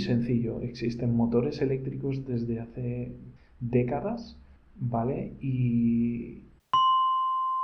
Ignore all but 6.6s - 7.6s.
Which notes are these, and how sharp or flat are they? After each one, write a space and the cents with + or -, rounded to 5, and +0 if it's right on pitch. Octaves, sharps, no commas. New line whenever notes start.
C6 -5